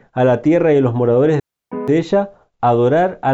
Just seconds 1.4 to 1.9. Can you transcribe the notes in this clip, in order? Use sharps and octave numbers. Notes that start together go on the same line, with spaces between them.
G#3 B3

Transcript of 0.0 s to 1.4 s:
a la tierra y a los moradores